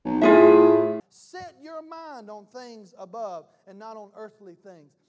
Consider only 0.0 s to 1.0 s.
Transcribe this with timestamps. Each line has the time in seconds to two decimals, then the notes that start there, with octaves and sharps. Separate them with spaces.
0.05 B1
0.21 A2 F4 G#4 E5